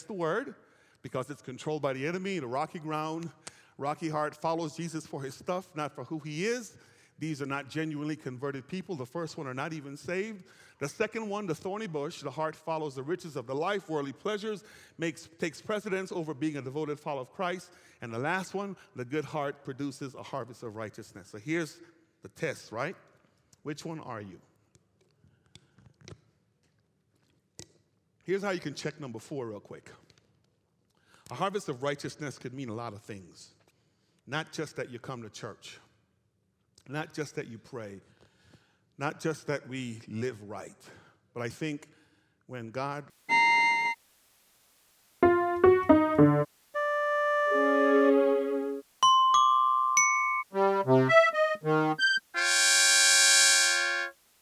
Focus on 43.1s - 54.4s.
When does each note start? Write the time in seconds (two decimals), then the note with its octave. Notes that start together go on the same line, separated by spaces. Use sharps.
43.30 A#5 C7
45.23 F4
45.64 F#4
45.89 D#4
46.18 D3
46.75 D5
47.51 C#4 G#4
49.03 C6
49.34 D6
49.97 C#7
50.53 G3
50.86 C3
51.09 E5
51.34 D#5
51.64 D#3
51.99 G6
52.37 F4 C#5 G5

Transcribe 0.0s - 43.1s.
the word because it's controlled by the enemy, the rocky ground. Rocky heart follows Jesus for his stuff, not for who he is. These are not genuinely converted people. The first one are not even saved. The second one, the thorny bush, the heart follows the riches of the life, worldly pleasures, makes, takes precedence over being a devoted follower of Christ. And the last one, the good heart produces a harvest of righteousness. So here's the test, right? Which one are you? Here's how you can check number four, real quick. A harvest of righteousness could mean a lot of things. Not just that you come to church, not just that you pray, not just that we live right, but I think when God